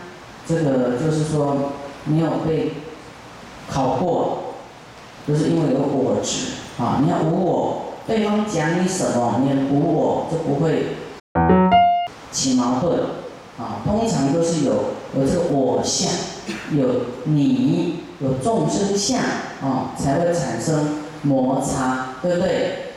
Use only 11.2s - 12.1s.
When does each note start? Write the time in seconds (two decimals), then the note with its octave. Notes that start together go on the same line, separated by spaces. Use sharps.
11.35 E2
11.49 F#3
11.72 F5